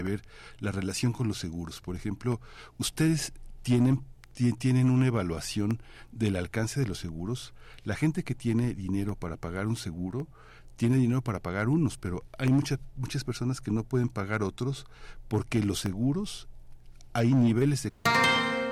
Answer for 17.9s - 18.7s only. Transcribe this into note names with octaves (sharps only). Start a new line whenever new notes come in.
A#3
C4
C5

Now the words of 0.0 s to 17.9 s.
ver la relación con los seguros. Por ejemplo, ustedes tienen tienen una evaluación del alcance de los seguros. La gente que tiene dinero para pagar un seguro tiene dinero para pagar unos, pero hay muchas muchas personas que no pueden pagar otros porque los seguros hay niveles de